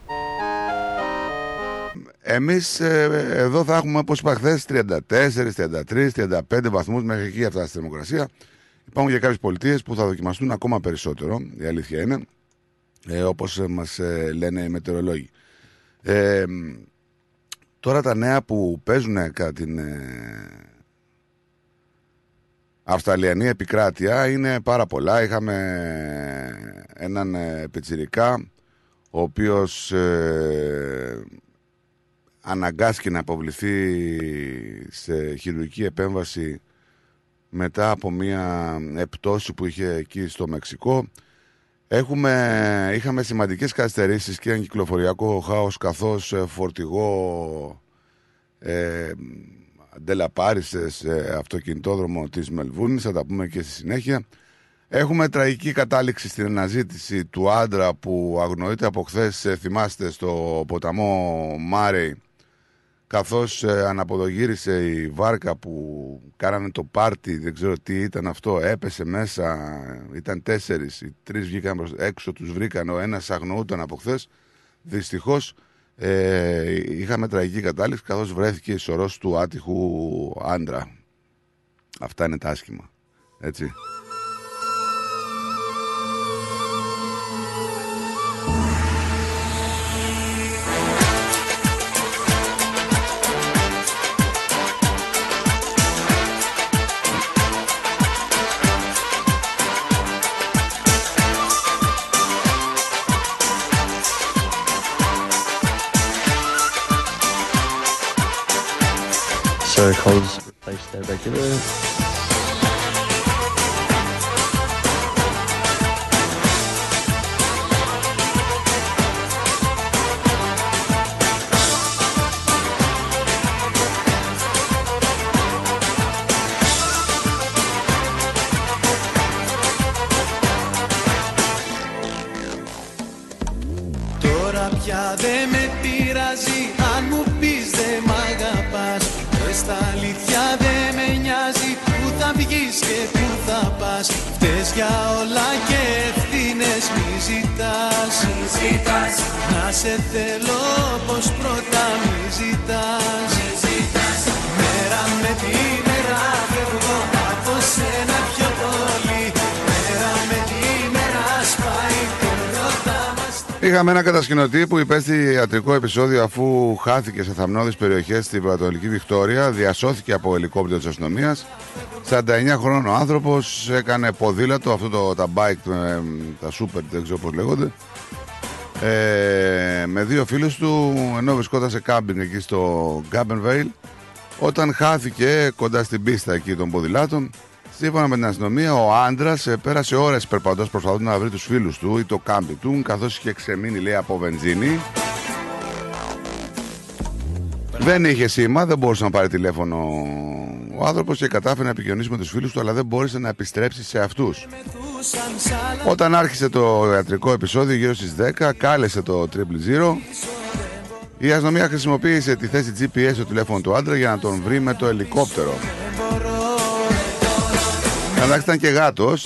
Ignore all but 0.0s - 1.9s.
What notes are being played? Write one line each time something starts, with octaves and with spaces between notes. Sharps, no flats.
D3 A#5
G#3 D#4 G#5
G#2 F5
G3 C4 D#4 D#5
D3
G#3 C4